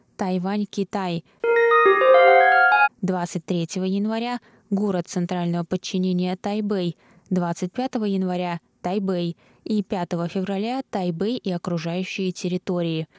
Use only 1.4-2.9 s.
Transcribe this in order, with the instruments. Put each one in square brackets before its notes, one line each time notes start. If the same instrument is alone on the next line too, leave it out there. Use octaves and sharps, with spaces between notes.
[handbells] A#4
A#6
D#6
G4
C5
F5
F#5
G#6
F6
G#5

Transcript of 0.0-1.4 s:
Тайвань-Китай.